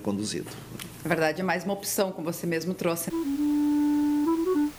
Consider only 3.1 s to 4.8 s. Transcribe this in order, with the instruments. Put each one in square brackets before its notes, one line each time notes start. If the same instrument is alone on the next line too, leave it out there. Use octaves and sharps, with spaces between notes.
[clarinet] E4
C#4
D4
E4
E4
F#4
D4